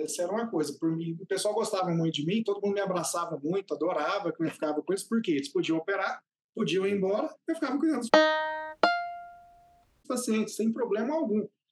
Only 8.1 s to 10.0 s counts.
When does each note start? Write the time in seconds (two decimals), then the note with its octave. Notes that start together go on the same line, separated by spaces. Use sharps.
8.14 D#4
8.83 F5